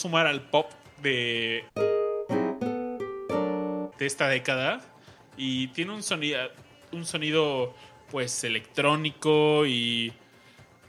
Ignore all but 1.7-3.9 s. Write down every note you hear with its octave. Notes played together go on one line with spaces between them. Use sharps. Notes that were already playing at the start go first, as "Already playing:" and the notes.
G#4 A#4 D#5
F#3 G3 C4 D#4 E4 G#4
B3 A4
G4
F#3 D4 A4 A#4 D5